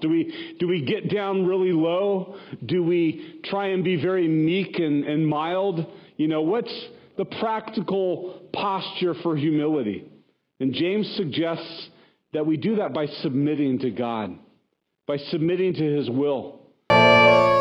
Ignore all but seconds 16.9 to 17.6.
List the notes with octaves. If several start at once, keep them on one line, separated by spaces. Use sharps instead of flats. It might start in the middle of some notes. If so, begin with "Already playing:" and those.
Already playing: A#2 F3 A3 D5
C#5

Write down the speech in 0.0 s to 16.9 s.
Do we, do we get down really low? Do we try and be very meek and, and mild? You know, what's the practical posture for humility? And James suggests that we do that by submitting to God, by submitting to His will,